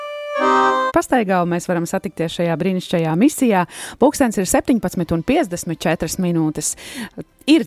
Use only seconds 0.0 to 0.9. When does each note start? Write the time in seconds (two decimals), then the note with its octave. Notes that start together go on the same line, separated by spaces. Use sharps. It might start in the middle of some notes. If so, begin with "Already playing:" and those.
Already playing: D5
0.35 C#5
0.39 C4 D#4 G4 C5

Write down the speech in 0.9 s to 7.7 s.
pastaigā, un mēs varam satikties šajā brīnišķīgajā misijā. Pūkstens ir 17,54 minūtes. Ir